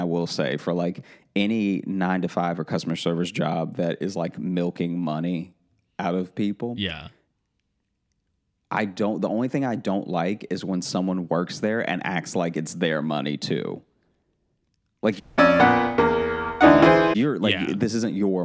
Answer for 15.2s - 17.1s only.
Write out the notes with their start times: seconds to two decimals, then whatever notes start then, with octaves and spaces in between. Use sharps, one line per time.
15.38 F2 C#4 D5 E6
15.60 A#2 B3 F#5
15.98 E2 A#3
16.61 D2 E3 D4 D#4 F#5
16.82 E3 G#4 C5